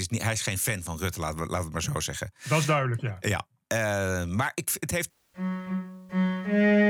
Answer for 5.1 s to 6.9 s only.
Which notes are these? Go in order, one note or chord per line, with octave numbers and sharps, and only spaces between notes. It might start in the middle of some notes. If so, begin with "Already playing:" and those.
F#3
F#3
G#3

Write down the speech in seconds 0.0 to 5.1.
is niet, hij is geen fan van Rutte, laten we, laten we het maar zo zeggen. Dat is duidelijk, ja. Ja. eh, maar ik, het heeft